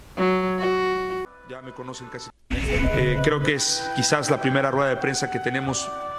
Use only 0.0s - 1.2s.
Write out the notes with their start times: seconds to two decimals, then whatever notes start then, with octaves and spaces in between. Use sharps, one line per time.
0.17 F#3
0.59 F#4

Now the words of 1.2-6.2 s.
Ya me conocen casi. Eh, creo que es quizás la primera rueda de prensa que tenemos